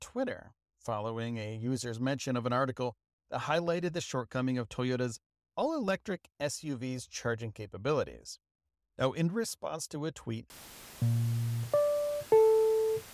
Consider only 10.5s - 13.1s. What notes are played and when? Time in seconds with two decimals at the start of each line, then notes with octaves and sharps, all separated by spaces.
11.02 A#2
11.74 D5
12.32 A4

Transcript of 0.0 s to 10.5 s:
Twitter following a user's mention of an article that highlighted the shortcoming of Toyota's all electric SUV's charging capabilities. Now, in response to a tweet